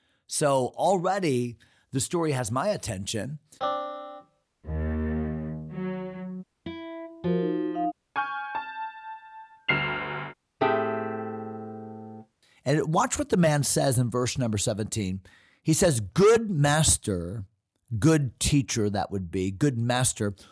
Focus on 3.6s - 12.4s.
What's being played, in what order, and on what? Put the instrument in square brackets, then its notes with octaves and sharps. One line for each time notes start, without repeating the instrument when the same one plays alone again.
[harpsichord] C4 D4
[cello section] D#2
F#3
[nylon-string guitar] E4
[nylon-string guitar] F3 [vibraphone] F#4 A#4
[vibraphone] D#4 F#4
D#4 F5
[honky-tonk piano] G#5 C#6 F6 G6
A5
G1 D2 F6 C7 E7 F7
[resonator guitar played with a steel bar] A2 A3 C4 G4 G#4 A5